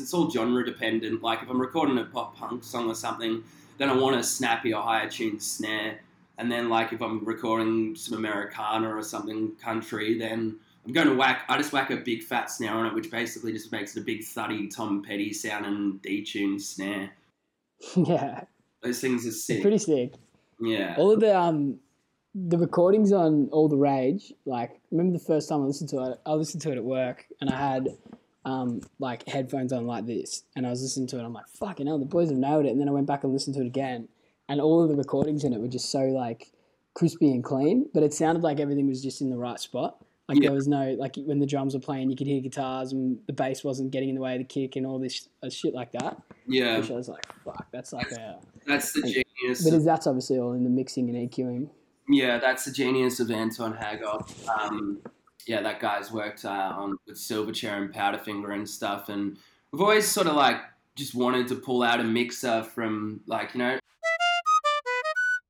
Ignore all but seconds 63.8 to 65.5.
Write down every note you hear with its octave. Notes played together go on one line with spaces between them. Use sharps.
E5
F5
D#6
D5
B4
D#5
F#6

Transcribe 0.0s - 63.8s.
It's all genre dependent. Like if I'm recording a pop punk song or something, then I want a snappy or higher tuned snare, and then like if I'm recording some Americana or something country, then I'm going to whack. I just whack a big fat snare on it, which basically just makes it a big thuddy Tom Petty sounding detuned snare. yeah, Those things are it's sick. pretty sick. yeah. All of the um, the recordings on All the Rage. Like, remember the first time I listened to it? I listened to it at work, and I had um, like headphones on like this, and I was listening to it. I'm like, fucking hell, the boys have nailed it. And then I went back and listened to it again, and all of the recordings in it were just so like crispy and clean, but it sounded like everything was just in the right spot. Like Yeah. there was no like when the drums were playing, you could hear guitars and the bass wasn't getting in the way of the kick and all this uh, shit like that. Yeah. Which I was like, fuck, that's like a. That's the genius. But that's obviously all in the mixing and EQing. yeah, that's the genius of Anton Hagop. Um, yeah, that guy's worked uh, on with Silverchair and Powderfinger and stuff, and we've always sort of like just wanted to pull out a mixer from like you know.